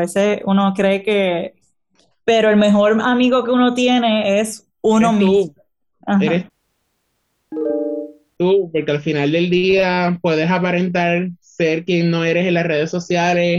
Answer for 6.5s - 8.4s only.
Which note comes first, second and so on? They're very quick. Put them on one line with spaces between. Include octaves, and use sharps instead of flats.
D#4 A#4 A4 D5 D4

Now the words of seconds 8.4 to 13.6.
tú, porque al final del día puedes aparentar ser quien no eres en las redes sociales